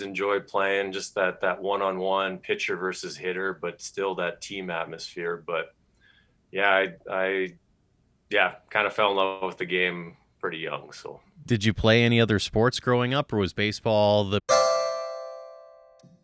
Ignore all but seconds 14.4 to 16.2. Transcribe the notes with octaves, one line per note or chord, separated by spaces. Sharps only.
C5 D5 E5 F5 G5 A5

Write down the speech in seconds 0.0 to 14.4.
enjoyed playing. Just that that one on one pitcher versus hitter, but still that team atmosphere. But yeah, I I yeah kind of fell in love with the game pretty young. So did you play any other sports growing up, or was baseball the